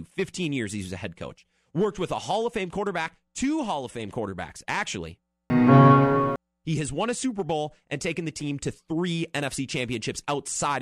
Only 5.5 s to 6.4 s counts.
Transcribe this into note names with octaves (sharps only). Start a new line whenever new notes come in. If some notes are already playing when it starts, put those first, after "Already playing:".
Already playing: B2 D#3
C#3